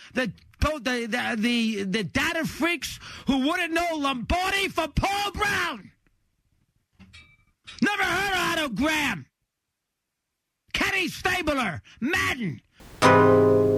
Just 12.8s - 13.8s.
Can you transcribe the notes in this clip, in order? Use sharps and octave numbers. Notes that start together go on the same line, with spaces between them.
G#2 C3 E3 B4 C6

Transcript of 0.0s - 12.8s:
The oh, the the the, the data freaks who wouldn't know Lombardi for Paul Brown. Never heard of Otto Graham. Kenny Stabler, Madden.